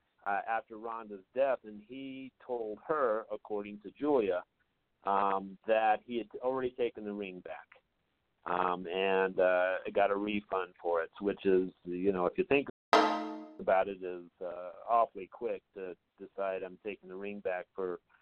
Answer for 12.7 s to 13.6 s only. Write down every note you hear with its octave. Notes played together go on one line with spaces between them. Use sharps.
A3 D#4 F4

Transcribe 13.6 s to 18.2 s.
about it, is uh, awfully quick to decide I'm taking the ring back for